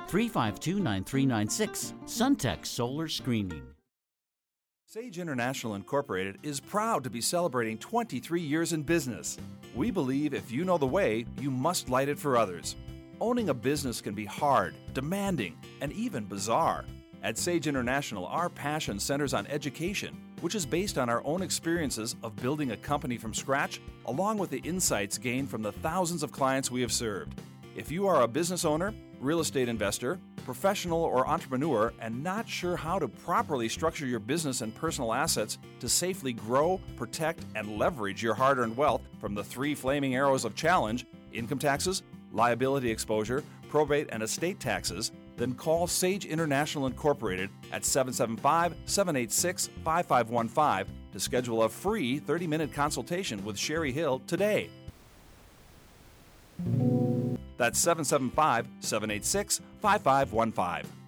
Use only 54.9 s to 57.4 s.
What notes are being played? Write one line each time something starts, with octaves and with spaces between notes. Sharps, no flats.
F3
A#2
C#3
B3